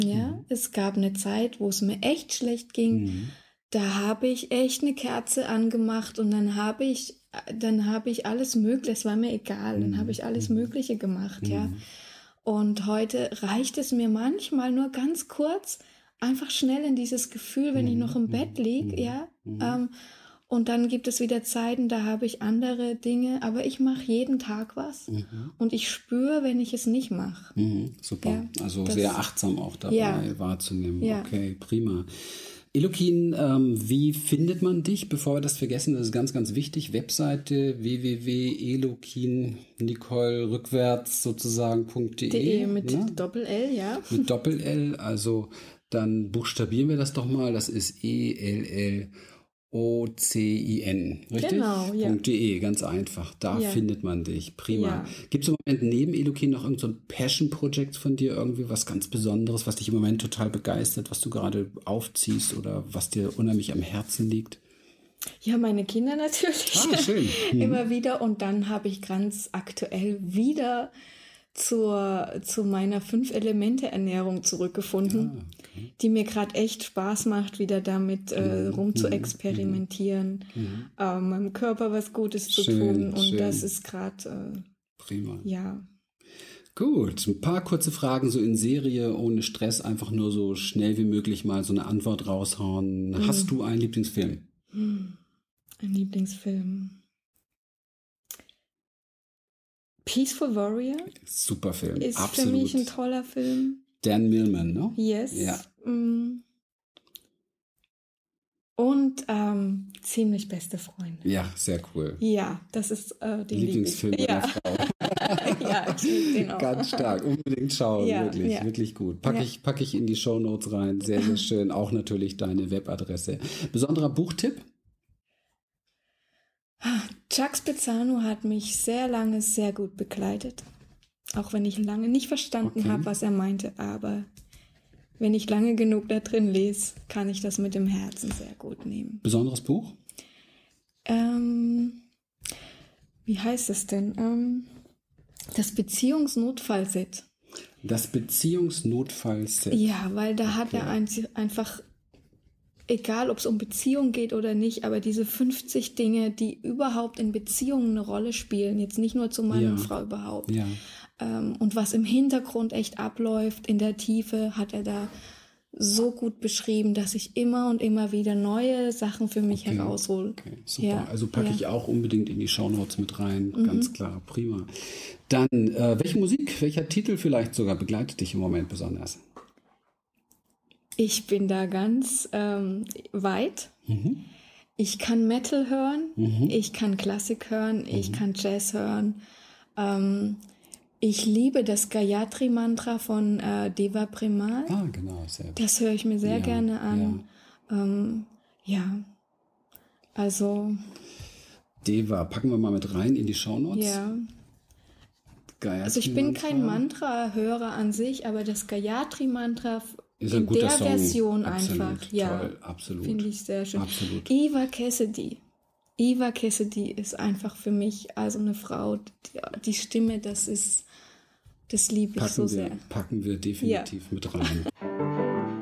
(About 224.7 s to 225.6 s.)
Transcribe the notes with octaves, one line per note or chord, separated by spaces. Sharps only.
G3 D4
D3 A4
G3 B3 D4
A2